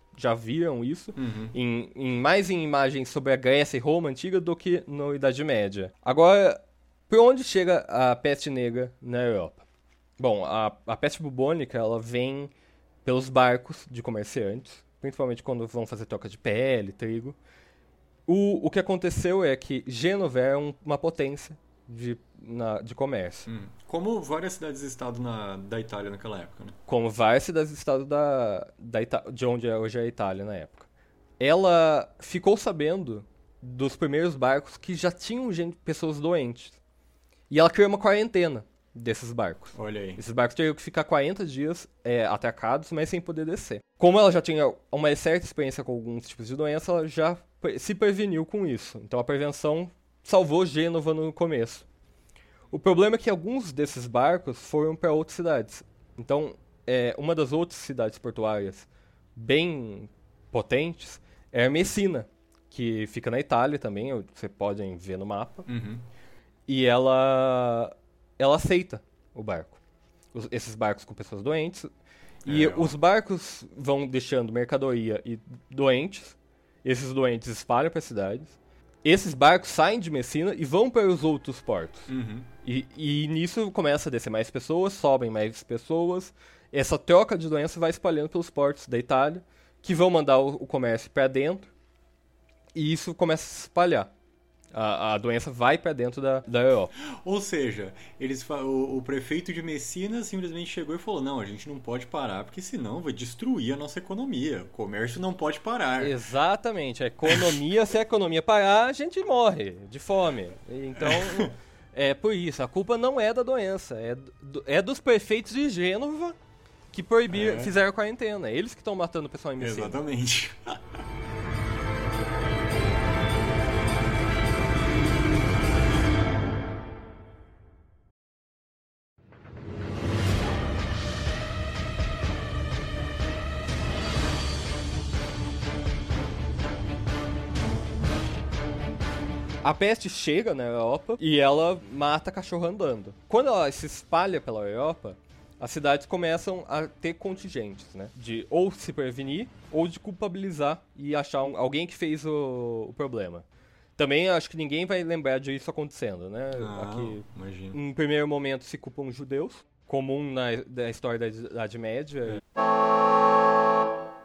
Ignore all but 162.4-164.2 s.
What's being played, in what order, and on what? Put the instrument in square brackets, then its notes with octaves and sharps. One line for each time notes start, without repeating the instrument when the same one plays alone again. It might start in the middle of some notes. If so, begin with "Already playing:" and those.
[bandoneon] E3 A3 C4 C#5